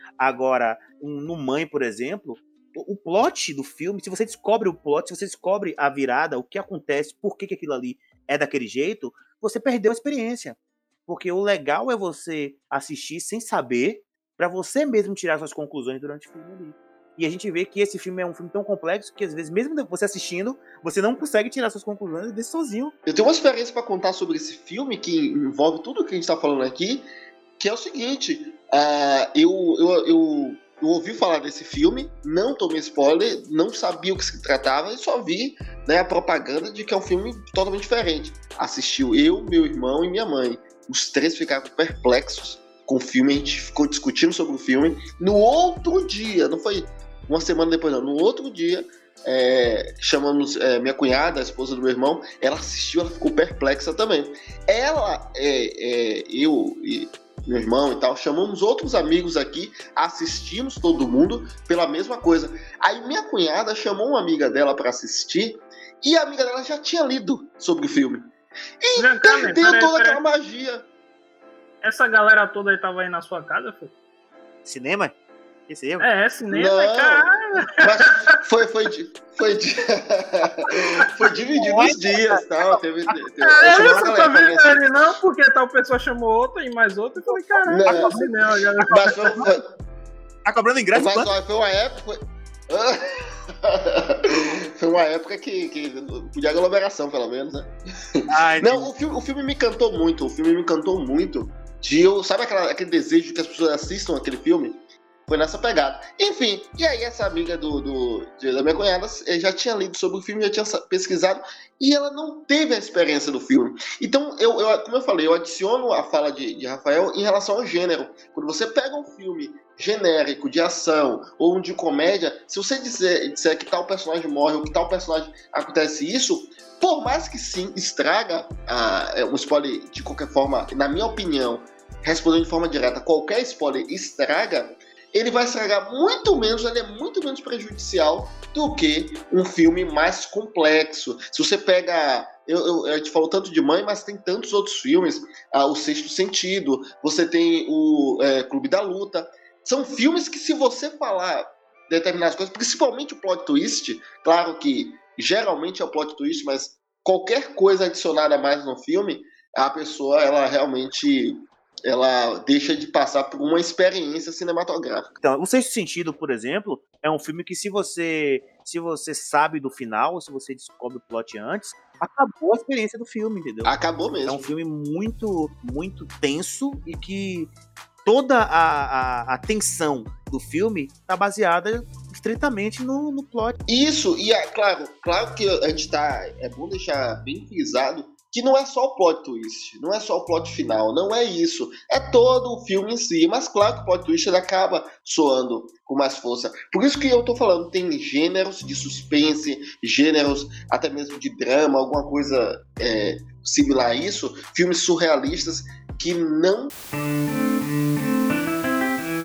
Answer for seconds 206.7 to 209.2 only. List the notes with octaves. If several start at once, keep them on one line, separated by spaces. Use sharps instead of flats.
D3 D4
A3 C4
D3
A3 C4
E3 D4
E4
C4 E4
G4
E3 E4